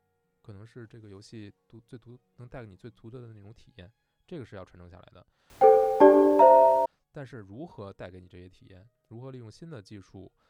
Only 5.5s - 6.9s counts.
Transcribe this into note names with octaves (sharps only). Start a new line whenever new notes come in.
A4 C5 G5
D4 G4 D5 A5
C5 E5 A#5